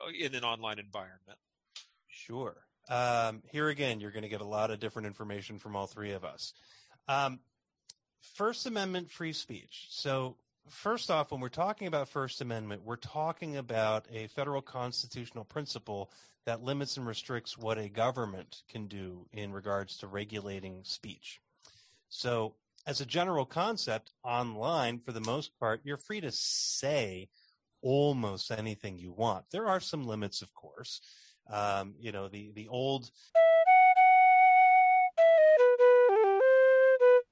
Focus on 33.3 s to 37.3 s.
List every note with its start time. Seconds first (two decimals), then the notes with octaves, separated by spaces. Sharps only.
33.35 E5
33.66 F#5
33.96 F#5
35.18 E5
35.38 D#5
35.58 B4
35.78 B4
36.09 G4
36.16 A4
36.24 G4
36.40 C5
37.00 B4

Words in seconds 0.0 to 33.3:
in an online environment. Sure. Um, here again, you're going to get a lot of different information from all three of us. Um, First Amendment free speech. So, first off, when we're talking about First Amendment, we're talking about a federal constitutional principle that limits and restricts what a government can do in regards to regulating speech. So, as a general concept, online, for the most part, you're free to say almost anything you want. There are some limits, of course. Um, you know, the, the old